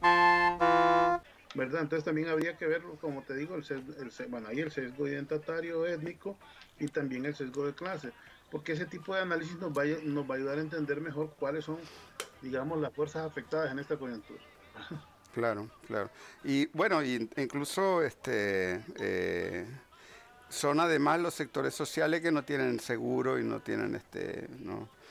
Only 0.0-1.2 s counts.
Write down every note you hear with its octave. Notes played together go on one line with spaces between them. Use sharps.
F3 A5 C6
E3 F4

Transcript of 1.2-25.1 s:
¿Verdad? Entonces también habría que ver, como te digo, el, el, bueno, ahí el sesgo identitario étnico y también el sesgo de clase, porque ese tipo de análisis nos va, a, nos va a ayudar a entender mejor cuáles son, digamos, las fuerzas afectadas en esta coyuntura. Claro, claro. Y bueno, incluso este eh, son además los sectores sociales que no tienen seguro y no tienen este, ¿no?